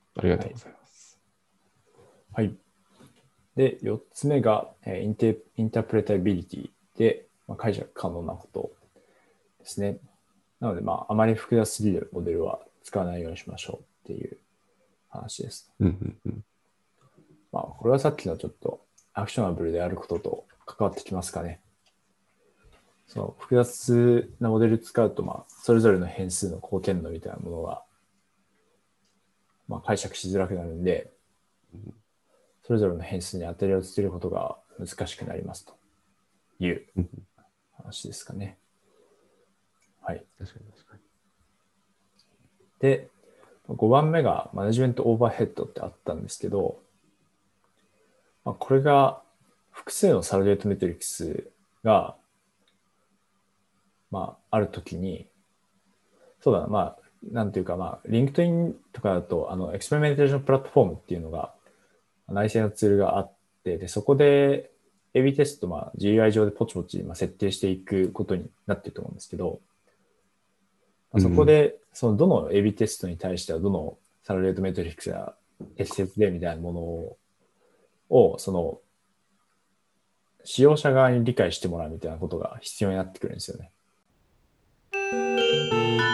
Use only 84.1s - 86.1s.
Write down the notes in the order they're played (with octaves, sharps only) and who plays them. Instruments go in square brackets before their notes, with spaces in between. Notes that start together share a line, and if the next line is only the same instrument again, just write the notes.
[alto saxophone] G4 [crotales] E7
[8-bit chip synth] A#3 B4
[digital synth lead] A#4 [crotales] F7 G7
[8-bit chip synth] D3
[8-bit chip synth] A#2 A#3 F4 [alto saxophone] A4
[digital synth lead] B5 [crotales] F#6 A6 G7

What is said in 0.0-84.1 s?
ありがとうございます。はい。で、4つ目が、えーインテインタープレタビリティで、まあ、解釈可能なこと ですね。なので、まあ、あまり複雑すぎるモデルは使わないようにしましょうっていう話です。うんうんうん。まあ、これはさっきのちょっとアクショナブルであることと関わってきますかね。その複雑なモデル使うと、まあ、それぞれの変数の貢献度みたいなものが、まあ、解釈しづらくなるんで、それぞれの変数に当たりをつけることが難しくなりますといううん話ですかね。はい。確かに確かに。で、5番目がマネジメントオーバーヘッドってあったんですけど、まあ、これが複数のサロゲートメトリックスが、まあ、あるときに、そうだな、まあ、なんていうか、まあ、 LinkedIn とかだと、あの、 experimentation platform っていうのが、内製のツールがあって、で、そこで AB テスト、まあ、GUI 上でポチポチ、まあ、設定していくことになってると思うんですけど、まあ、そこで、そのどの AB テストに対してはどの surrogate metrics が 適切でみたいなものを、をその、使用者側に理解してもらうみたいなことが必要になってくるんですよね。